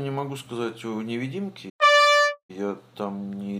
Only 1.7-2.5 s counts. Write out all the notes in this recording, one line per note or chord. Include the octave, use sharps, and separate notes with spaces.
D5